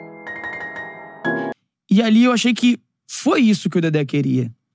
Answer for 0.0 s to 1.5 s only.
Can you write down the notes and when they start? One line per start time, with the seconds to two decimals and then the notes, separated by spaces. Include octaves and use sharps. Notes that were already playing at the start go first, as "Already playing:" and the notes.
Already playing: E3 G#3 C7
0.27 A#6
0.36 C7
0.44 A#6
0.53 C7
0.60 A#6
0.76 A#6
1.24 C3 E3 A#3 C#4 F4 G#6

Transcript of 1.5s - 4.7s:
E ali eu achei que foi isso que o Dedé queria.